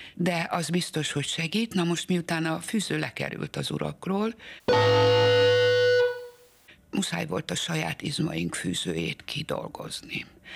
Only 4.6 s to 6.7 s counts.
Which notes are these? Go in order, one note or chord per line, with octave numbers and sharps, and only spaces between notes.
B4 A5